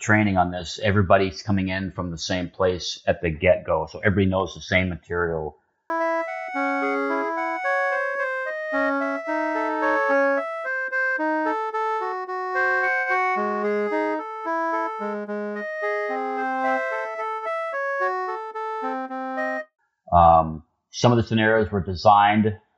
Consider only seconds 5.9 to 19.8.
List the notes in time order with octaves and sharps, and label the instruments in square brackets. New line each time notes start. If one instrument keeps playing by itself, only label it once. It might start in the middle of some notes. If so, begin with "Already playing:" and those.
Already playing: [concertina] E4
E5
F#5
C#4
G#4
E4
F#5
C#5
C5
C5
D#5
C#4
E5
D#4
A4
C#5
C#4
E5
C5
C5
D#4
A4
A4
F#4
F#4
C5
F#5
F#4
G#3
G#4
D#4
A4
E4
A4
G#3
G#3
D#5
G#4
C4
C5
E5
A4
A4
E5
C#5
F#4
A4
A4
C4
C4
D#5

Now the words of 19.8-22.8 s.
Um, some of the scenarios were designed